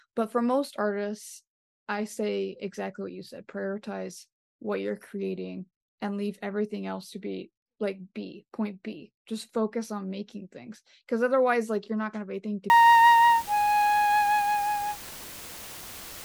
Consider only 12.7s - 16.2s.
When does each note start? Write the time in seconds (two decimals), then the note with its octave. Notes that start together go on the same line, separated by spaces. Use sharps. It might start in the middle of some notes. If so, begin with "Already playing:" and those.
Already playing: A#5
13.48 G#5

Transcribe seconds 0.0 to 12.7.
But for most artists, I say exactly what you said prioritize what you're creating and leave everything else to be like B, point B. Just focus on making things because otherwise, like, you're not going to have anything to